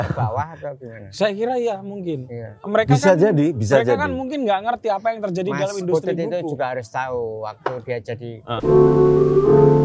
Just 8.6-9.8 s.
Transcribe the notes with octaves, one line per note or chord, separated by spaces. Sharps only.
D3 F3 A3 C4 F#4
F#4
G4
F#4
G4
D3 F3 A3 C4 G#4